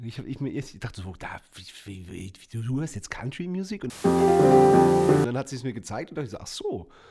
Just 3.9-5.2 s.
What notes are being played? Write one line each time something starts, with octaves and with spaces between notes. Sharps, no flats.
F2 G4
G4
F4
D3 G3 C4
G4
F2
D3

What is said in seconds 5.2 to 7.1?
dann hat sie es mir gezeigt und dachte ich so, ach so,